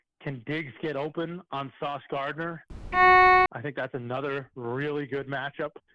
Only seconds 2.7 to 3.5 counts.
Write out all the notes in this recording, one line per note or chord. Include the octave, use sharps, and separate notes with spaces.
F#4